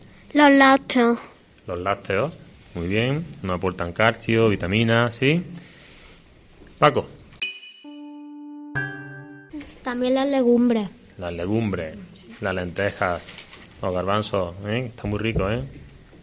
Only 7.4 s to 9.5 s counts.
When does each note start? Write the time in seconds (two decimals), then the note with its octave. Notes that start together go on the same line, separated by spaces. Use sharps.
7.42 D#7 F#7
7.84 D4
8.75 C#3 G4 G6 G#6